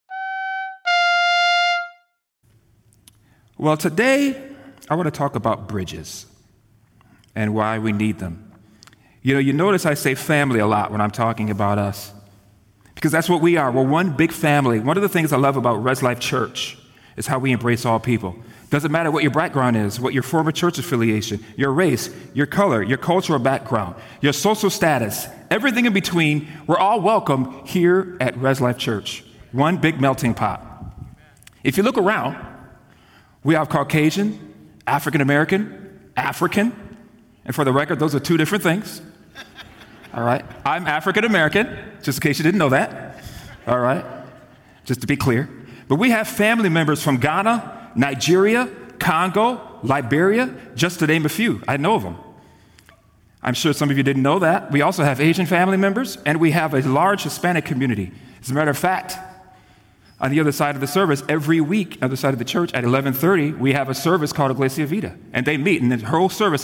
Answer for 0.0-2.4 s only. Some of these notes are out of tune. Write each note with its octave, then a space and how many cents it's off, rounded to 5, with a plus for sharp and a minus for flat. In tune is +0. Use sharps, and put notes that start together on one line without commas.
G5 -40
F5 +5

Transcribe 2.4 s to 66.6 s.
Well, today I want to talk about bridges and why we need them. You know, you notice I say family a lot when I'm talking about us because that's what we are. We're one big family. One of the things I love about Res Life Church is how we embrace all people. Doesn't matter what your background is, what your former church affiliation, your race, your color, your cultural background, your social status, everything in between, we're all welcome here at Res Life Church. One big melting pot. If you look around, we have Caucasian, African American, African, and for the record, those are two different things. All right? I'm African American, just in case you didn't know that. All right? Just to be clear. But we have family members from Ghana, Nigeria, Congo, Liberia, just to name a few. I know of them. I'm sure some of you didn't know that. We also have Asian family members, and we have a large Hispanic community. As a matter of fact, on the other side of the service, every week, other side of the church at 11:30, we have a service called Iglesia Vida, and they meet, and the whole service